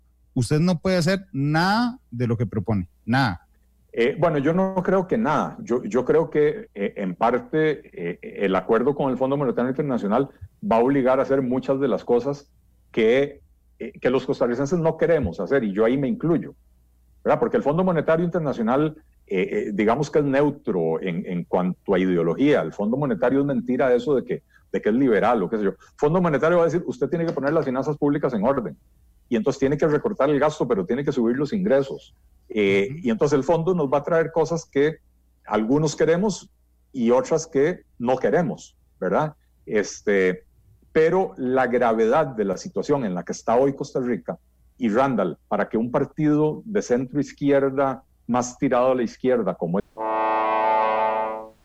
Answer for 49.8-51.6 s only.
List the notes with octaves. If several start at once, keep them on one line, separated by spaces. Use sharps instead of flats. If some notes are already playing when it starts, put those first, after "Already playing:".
E2 A2